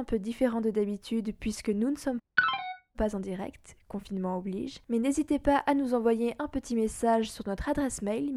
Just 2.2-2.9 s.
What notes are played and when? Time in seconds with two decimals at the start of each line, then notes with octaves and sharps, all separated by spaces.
2.38 F#6
2.43 E6
2.48 C6
2.53 G5
2.58 F#5